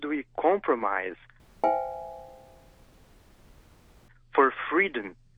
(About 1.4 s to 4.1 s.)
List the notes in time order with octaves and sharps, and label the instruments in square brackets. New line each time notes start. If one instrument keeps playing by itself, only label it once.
[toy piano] B4 C5 E5 G5 G#5